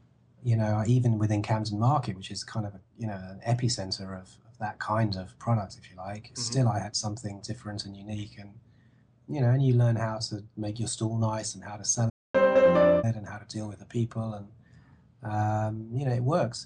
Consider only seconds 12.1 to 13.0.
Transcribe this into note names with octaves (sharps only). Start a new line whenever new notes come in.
G3 C4 C5
C4 C5
F2
D4 D5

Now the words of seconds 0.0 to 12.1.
you know, even within Camden Market, which is kind of a, you know an epicenter of, of that kind of product, if you like, mm-hmm. still I had something different and unique, and you know, and you learn how to make your stall nice and how to sell